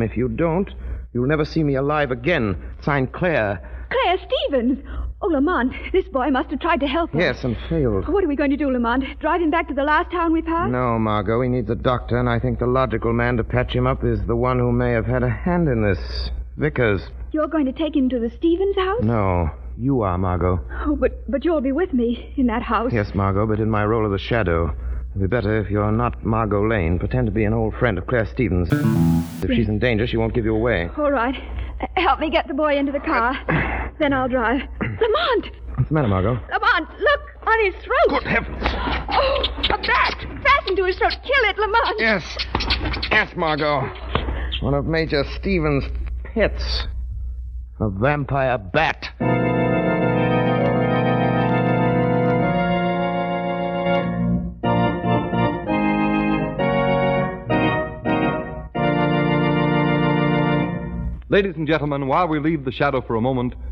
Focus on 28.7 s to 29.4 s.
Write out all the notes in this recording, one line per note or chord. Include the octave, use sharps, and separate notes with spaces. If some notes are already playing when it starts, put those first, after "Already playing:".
D3
A2
E2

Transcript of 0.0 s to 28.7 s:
If you don't, you'll never see me alive again. Signed Claire. Claire Stevens! Oh, Lamont, this boy must have tried to help us. Yes, and failed. What are we going to do, Lamont? Drive him back to the last town we passed? No, Margot, he needs a doctor, and I think the logical man to patch him up is the one who may have had a hand in this. Vickers. You're going to take him to the Stevens house? No, you are, Margot. Oh, but, but you'll be with me in that house. Yes, Margot, but in my role of the shadow. It'd be better if you're not Margot Lane. Pretend to be an old friend of Claire Stevens.